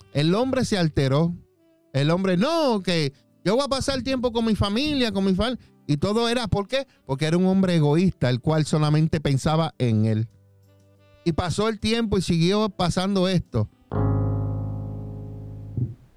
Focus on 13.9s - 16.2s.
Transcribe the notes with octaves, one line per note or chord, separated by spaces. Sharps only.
G#1 C#3